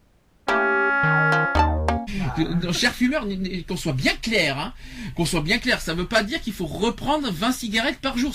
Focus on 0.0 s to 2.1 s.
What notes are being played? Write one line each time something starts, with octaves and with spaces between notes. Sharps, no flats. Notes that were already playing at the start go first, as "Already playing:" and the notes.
A3 A#3 C#4 E4 G4
D#3
F3
D#2 D#4 D5 A5
A#3 C#4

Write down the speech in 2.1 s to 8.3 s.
euh, cher fumeur, qu'on soit bien clair, hein, qu'on soit bien clair, ça veut pas dire qu'il faut reprendre 20 cigarettes par jour.